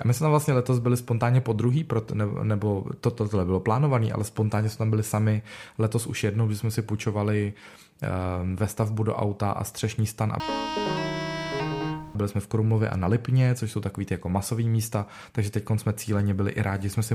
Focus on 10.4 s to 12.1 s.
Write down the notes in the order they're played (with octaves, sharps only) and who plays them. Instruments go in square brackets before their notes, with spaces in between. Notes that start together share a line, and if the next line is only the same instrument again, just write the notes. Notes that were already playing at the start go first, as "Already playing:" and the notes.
Already playing: [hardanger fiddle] D#4
[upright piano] A3 C#4
G#3
D#3 F#3
[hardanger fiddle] E4
[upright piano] C#3
[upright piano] D#3 [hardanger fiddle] D#4
[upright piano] C#3
D#3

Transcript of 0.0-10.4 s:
my jsme tam vlastně letos byli spontánně po druhý, nebo to, tohle bylo plánované, ale spontánně jsme tam byli sami letos už jednou, když jsme si půjčovali ve stavbu do auta a střešní stan a